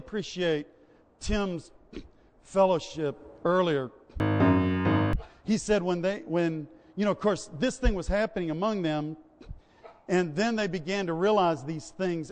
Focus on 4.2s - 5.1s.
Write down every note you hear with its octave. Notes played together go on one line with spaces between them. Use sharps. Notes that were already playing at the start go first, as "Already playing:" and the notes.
Already playing: G#1
F#2
G#1